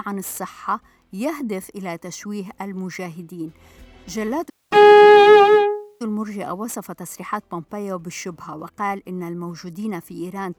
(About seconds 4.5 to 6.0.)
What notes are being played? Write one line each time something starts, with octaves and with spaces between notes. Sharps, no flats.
G#4